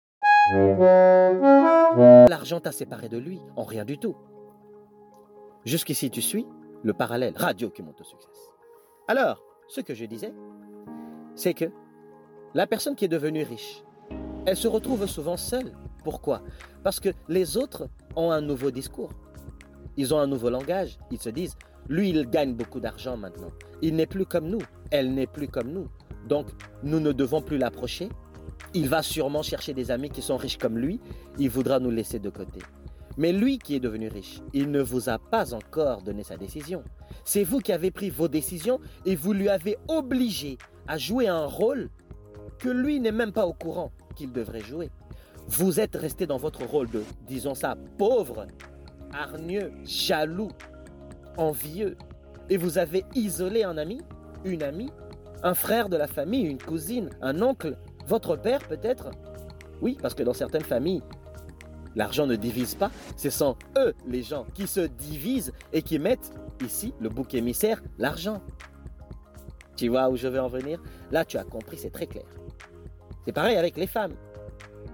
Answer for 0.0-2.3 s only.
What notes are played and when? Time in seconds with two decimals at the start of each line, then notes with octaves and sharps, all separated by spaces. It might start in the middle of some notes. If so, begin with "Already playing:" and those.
0.24 G#5
0.47 G2
0.76 F#3
1.41 C#4
1.62 E4
1.94 B2